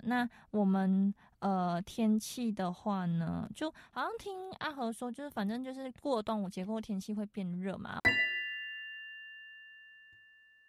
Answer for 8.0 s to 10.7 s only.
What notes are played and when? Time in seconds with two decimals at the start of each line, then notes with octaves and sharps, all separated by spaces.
8.05 A6 B6 F7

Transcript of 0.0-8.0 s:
那我们。呃，天气的话呢，就好像听阿和说，就是反正就是过端午节过后天气会变热嘛。